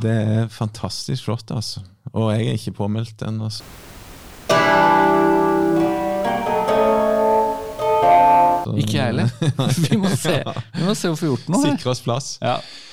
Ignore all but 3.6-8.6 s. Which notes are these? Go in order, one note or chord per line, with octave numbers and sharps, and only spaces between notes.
E3 G3 D4 E4
G3 F#4
A#3 F#4 F5 G5
F#3 A3 D#5
A3 C#4 C#5 D#5
A4 D#5
D#3 C4 D4 F4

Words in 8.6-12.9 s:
Ikke jeg heller. vi, må se. vi må se å få gjort noe. Sikre oss plass. Ja.